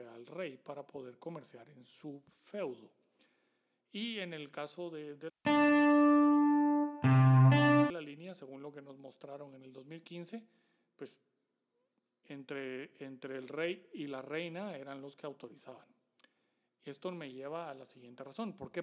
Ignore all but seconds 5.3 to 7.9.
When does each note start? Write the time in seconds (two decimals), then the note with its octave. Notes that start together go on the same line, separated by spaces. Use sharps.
5.46 D4
7.04 C3
7.52 D4